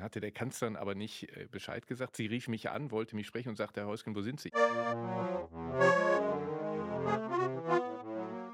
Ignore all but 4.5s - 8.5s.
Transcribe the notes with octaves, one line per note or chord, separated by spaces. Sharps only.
A#3 D5
A#2
A#2
F#3
F3
E2
E2
C3
F3 C#5
G#3
F#2
D3
D#3
G#3
F2
C3
A3 G#4
C3
F4
C3 F#4
E3
B3 F4
A2
A2
F#3
A#3